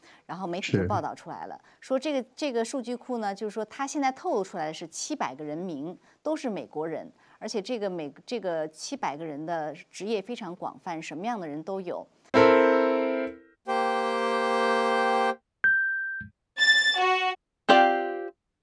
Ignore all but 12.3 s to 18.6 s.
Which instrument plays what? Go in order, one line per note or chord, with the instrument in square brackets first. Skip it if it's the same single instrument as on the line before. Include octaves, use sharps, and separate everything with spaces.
[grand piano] C4 E4 A4 A#4 C5
[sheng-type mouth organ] A#3 G4 C5 G5
[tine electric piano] G6
[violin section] A6
F#4
[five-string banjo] C4 F4 G4 D5 F5